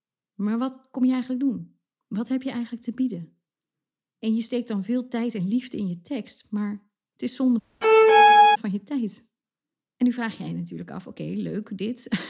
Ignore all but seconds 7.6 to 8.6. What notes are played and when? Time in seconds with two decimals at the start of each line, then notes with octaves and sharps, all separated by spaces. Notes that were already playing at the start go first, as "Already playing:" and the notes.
7.82 A4
8.11 G#5